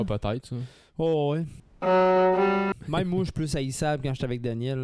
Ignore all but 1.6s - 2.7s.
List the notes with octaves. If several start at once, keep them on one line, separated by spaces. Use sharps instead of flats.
F#3
G3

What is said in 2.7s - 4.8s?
Même moi, je suis plus haïssable quand j'étais avec Daniel.